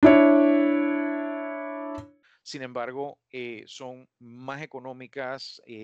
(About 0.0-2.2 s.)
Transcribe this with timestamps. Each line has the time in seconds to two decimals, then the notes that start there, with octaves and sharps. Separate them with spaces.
0.03 D4 E4 C#5